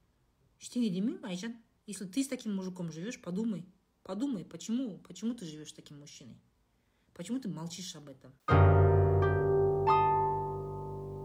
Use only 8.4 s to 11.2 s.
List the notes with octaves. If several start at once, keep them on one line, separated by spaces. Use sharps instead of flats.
G1 F#2 A#3 A#4 C5 D#6
G4
A5 C6 D#6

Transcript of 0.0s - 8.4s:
Ештеңе демеймін айжан. Если ты с таким мужиком живешь подумай. Подумай почему почему ты живешь с таким мужчиной? Почему ты молчишь об этом?